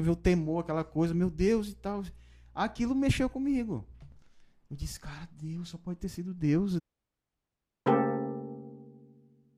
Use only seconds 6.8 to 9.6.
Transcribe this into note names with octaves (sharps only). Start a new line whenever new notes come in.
C#3 A3 A#3 G4 A4 C5